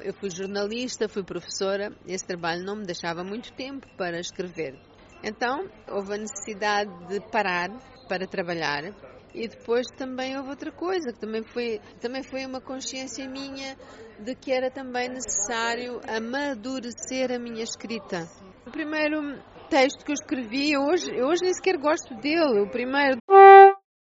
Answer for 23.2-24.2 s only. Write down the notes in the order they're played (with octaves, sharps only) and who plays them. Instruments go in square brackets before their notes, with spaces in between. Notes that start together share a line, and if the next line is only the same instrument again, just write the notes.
[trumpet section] G4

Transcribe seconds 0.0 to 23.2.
Eu fui jornalista, fui professora. Esse trabalho não me deixava muito tempo para escrever. Então houve a necessidade de parar para trabalhar. E depois também houve outra coisa, que também foi, também foi uma consciência minha de que era também necessário amadurecer a minha escrita. O primeiro texto que eu escrevi, hoje, eu hoje nem sequer gosto dele, o primeiro